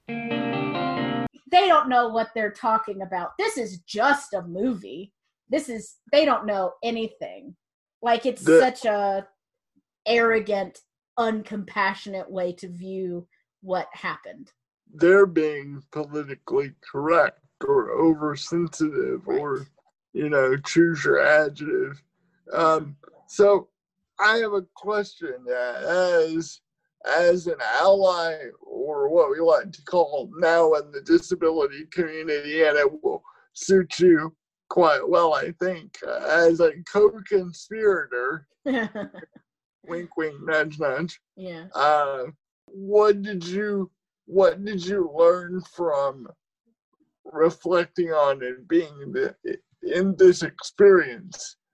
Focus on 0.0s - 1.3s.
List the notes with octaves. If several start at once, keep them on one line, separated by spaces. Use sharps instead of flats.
D2 A#3
C3 A#3 D4
D2 D4 G4
D2 C4 F4
C3 A#3 D4